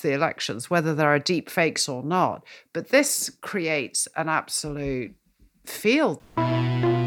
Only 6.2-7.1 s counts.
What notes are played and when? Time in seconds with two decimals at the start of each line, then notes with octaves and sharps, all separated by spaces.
6.37 B2 E4
6.83 F4